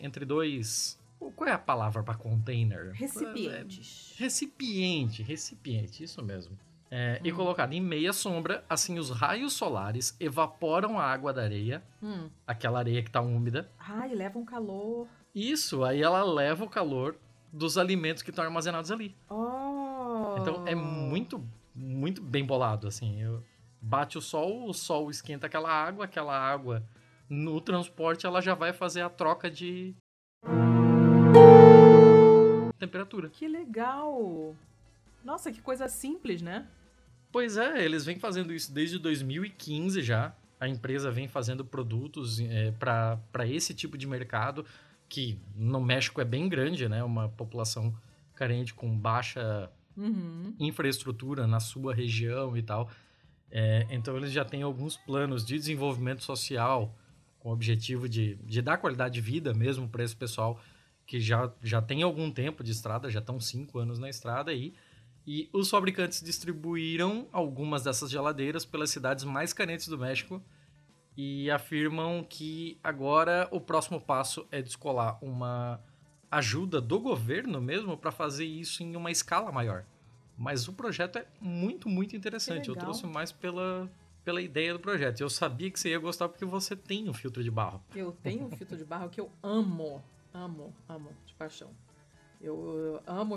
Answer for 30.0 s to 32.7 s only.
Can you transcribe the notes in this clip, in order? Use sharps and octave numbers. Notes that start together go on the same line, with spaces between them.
A#2 E3 A#3
A4 A#4 G5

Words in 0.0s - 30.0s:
Entre dois qual é a palavra para container? Recipientes. É, recipiente, recipiente, isso mesmo. É, hum. E colocado em meia sombra, assim os raios solares evaporam a água da areia, hum. aquela areia que está úmida. Ah, e leva um calor. Isso, aí ela leva o calor dos alimentos que estão armazenados ali. Oh. Então é muito, muito bem bolado, assim. Eu, bate o sol, o sol esquenta aquela água, aquela água no transporte ela já vai fazer a troca de